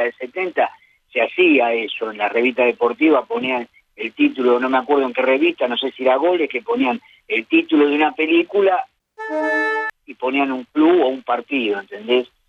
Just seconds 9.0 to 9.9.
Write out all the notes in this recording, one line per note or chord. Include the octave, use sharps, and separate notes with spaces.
A4
D#4
A4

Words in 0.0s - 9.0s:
del 70 se hacía eso, en la revista deportiva ponían el título, no me acuerdo en qué revista, no sé si era goles, que ponían el título de una película